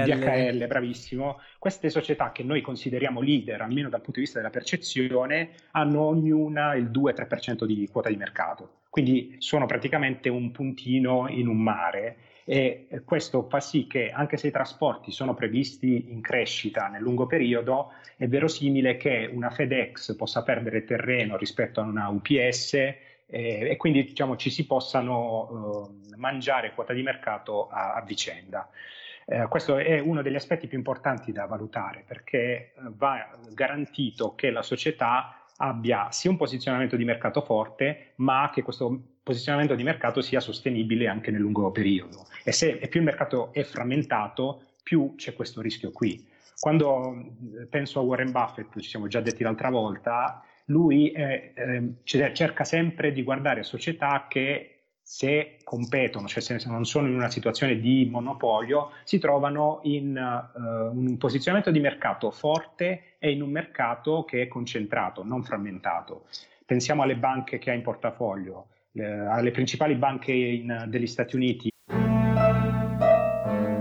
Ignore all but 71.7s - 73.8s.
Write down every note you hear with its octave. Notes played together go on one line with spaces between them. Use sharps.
B1 A3
E5 E6
A#3 D#5 E5
G#2 A3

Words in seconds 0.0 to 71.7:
DHL, bravissimo. Queste società che noi consideriamo leader, almeno dal punto di vista della percezione, hanno ognuna il 2-3% di quota di mercato. Quindi sono praticamente un puntino in un mare e questo fa sì che anche se i trasporti sono previsti in crescita nel lungo periodo, è verosimile che una FedEx possa perdere terreno rispetto a una UPS e, e quindi diciamo, ci si possano uh, mangiare quota di mercato a, a vicenda. Eh, questo è uno degli aspetti più importanti da valutare perché eh, va garantito che la società abbia sia un posizionamento di mercato forte, ma che questo posizionamento di mercato sia sostenibile anche nel lungo periodo. E se e più il mercato è frammentato, più c'è questo rischio qui. Quando eh, penso a Warren Buffett, ci siamo già detti l'altra volta, lui eh, eh, cerca sempre di guardare società che se competono, cioè se non sono in una situazione di monopolio, si trovano in uh, un posizionamento di mercato forte e in un mercato che è concentrato, non frammentato. Pensiamo alle banche che ha in portafoglio, eh, alle principali banche in, degli Stati Uniti